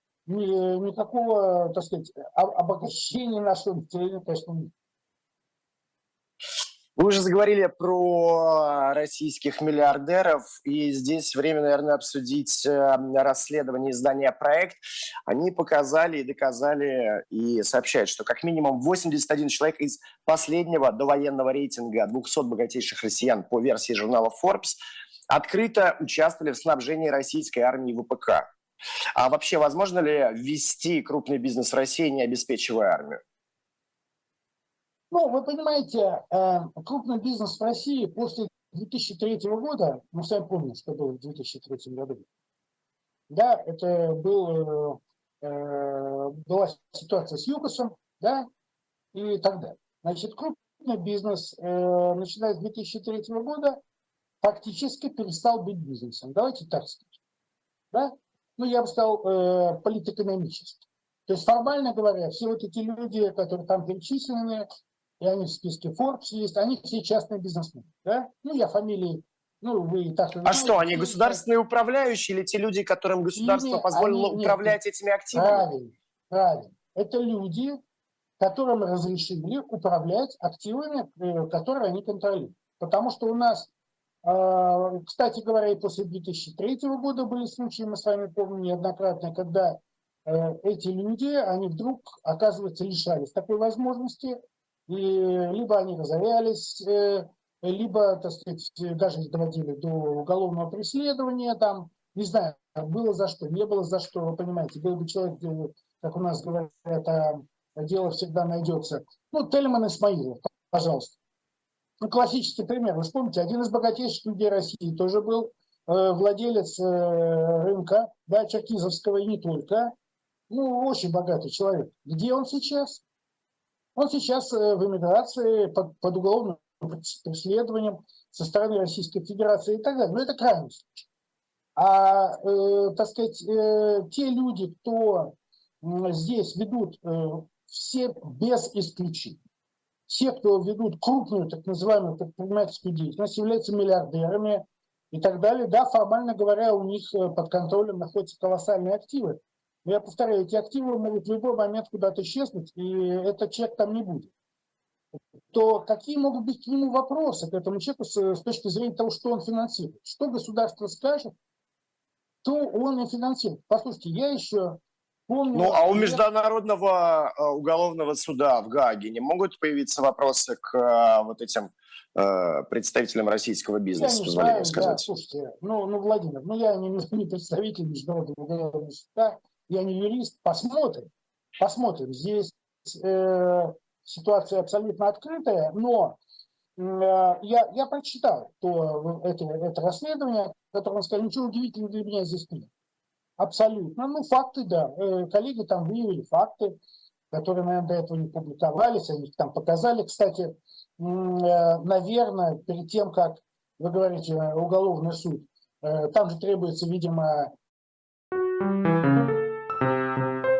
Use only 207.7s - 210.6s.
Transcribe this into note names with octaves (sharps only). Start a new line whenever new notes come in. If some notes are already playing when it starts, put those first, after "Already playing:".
F#4
G3
E3
C#3
A#3
A4
E6
C3
C3
C5